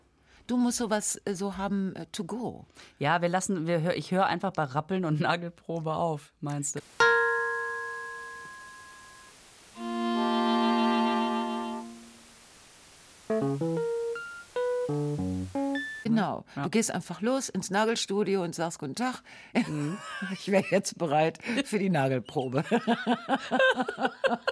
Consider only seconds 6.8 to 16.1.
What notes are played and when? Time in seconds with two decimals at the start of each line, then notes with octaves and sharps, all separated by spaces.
7.00 A#4 C6 G#6
9.79 A#3 F4
10.14 G4 D#5 A5
13.30 A3
13.41 C#3
13.61 E3
13.77 A#4
14.15 F6
14.56 B4
14.89 D3
15.18 F#2
15.55 C#4
15.75 A6